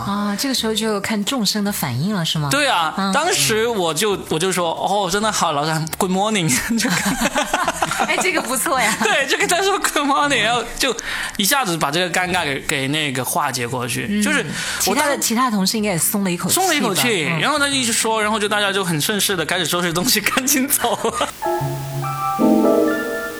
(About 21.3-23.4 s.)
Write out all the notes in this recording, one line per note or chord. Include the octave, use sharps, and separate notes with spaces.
F4 E5 G#5 A5
C#3
G5 D6 E6
A3 B3 C4 D#4 E4 A4
D#4 G#4 A#4 D5 E5
F6 A6